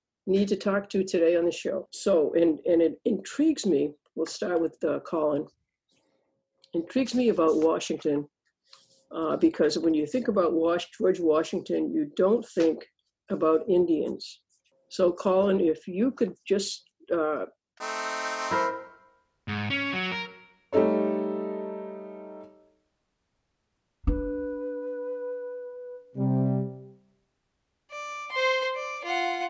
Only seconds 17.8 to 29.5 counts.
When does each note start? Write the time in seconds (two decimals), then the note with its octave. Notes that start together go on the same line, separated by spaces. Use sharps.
17.81 A3 C4 D#4
18.51 E4 A#4 C5
19.48 G#2
19.70 C#4
19.93 F#3
20.12 A#4
20.73 G3 A3 D#4 A4 C#5
24.07 D4 B4
26.16 C3 G3
27.91 D5
28.32 C5 C6
28.76 D5
29.04 F4 F#5